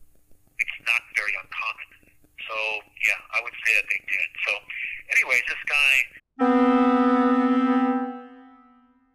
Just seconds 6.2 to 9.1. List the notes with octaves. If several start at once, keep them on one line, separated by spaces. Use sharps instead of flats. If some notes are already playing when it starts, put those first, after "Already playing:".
B3 C4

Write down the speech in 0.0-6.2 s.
It's not very uncommon. So, yeah, I would say that they did. So, anyways, this guy,